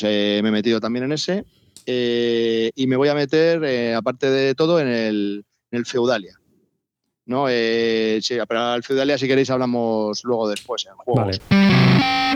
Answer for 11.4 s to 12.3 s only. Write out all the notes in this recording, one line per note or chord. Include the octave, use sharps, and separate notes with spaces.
G3
C3 F#3
C#4 G5